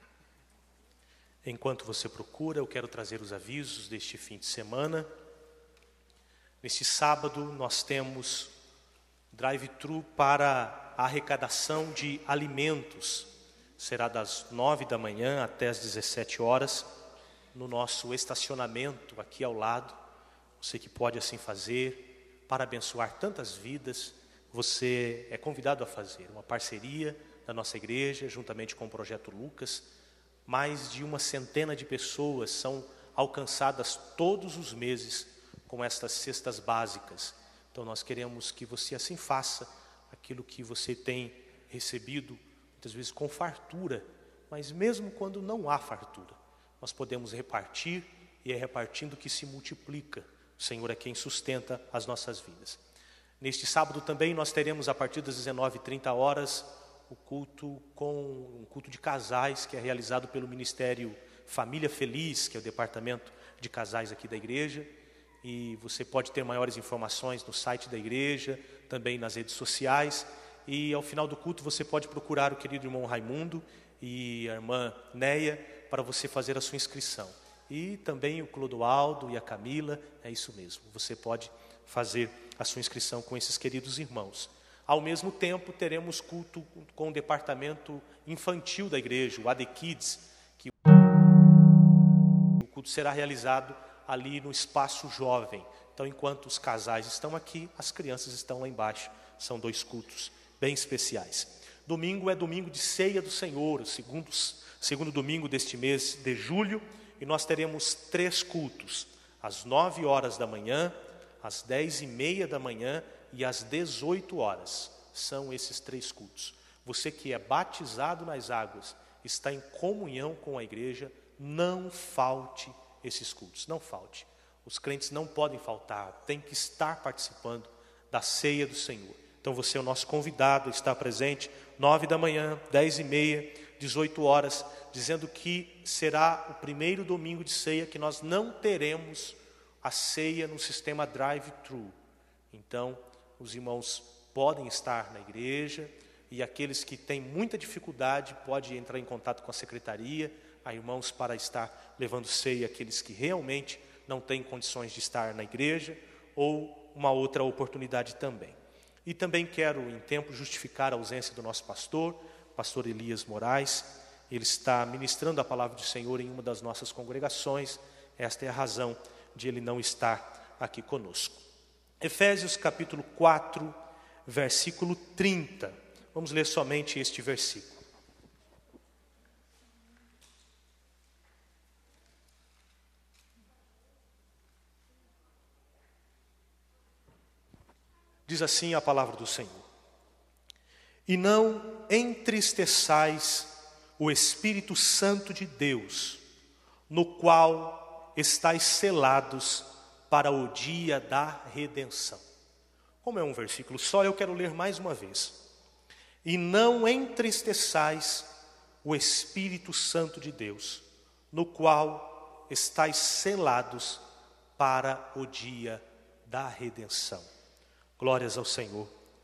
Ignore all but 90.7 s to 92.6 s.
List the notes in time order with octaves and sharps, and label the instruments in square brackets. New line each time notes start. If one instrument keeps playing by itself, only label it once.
[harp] D#3 F#3